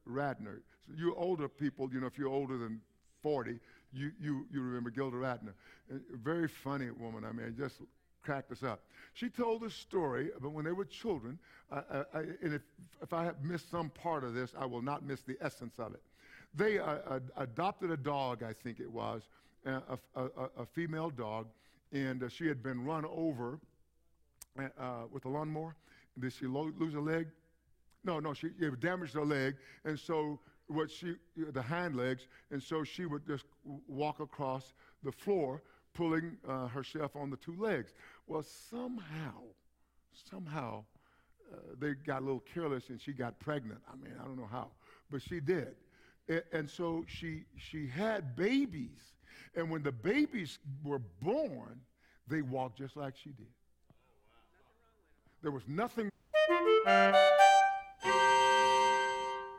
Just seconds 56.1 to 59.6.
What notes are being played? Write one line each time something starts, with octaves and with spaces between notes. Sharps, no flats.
D#5
F4
A4
G3 F5
D5 F#5
G5
G4 C5 A#5 G6